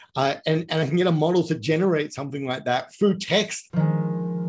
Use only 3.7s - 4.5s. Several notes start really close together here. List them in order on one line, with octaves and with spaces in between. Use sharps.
F3 D#3 G#3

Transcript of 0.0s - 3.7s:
uh, and and I can get a model to generate something like that through text